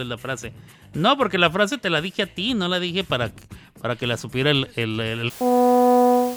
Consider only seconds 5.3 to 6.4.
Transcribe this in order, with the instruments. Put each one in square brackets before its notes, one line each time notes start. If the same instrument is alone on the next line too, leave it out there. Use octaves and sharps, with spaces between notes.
[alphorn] B3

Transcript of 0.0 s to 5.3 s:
la frase. No, porque la frase te la dije a ti, no la dije para, para que la supiera el,